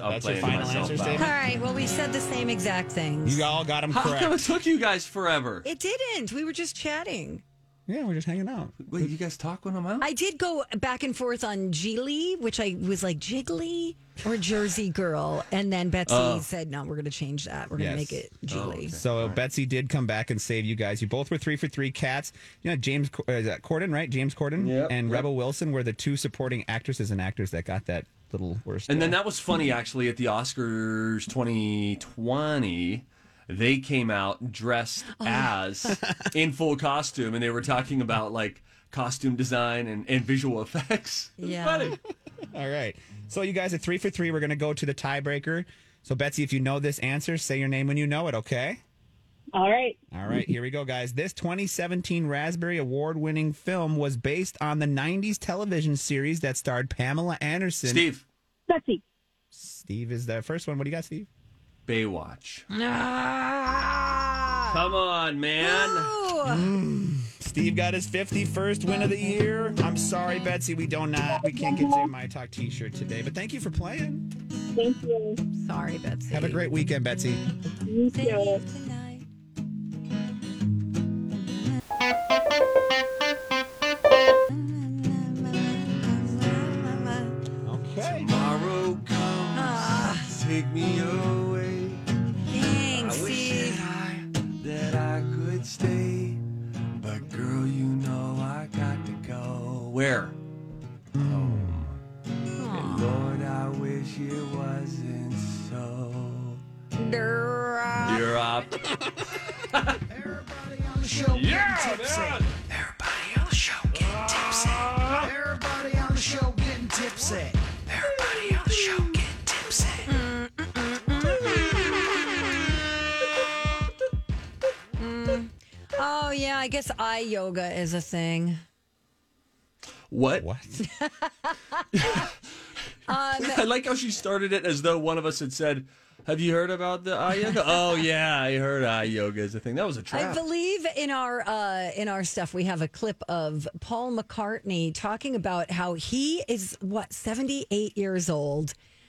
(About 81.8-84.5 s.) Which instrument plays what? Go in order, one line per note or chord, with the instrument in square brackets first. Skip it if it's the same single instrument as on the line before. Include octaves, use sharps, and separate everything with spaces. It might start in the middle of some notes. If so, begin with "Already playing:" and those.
[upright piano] G#5
[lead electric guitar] B3
[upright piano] F5
[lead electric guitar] C4 [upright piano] E5
[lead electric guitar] D4 [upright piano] D5
[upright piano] C5
C5
[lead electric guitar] C4
D4
C4
D4
[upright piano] D5
[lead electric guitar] C4 [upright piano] C5
[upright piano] C5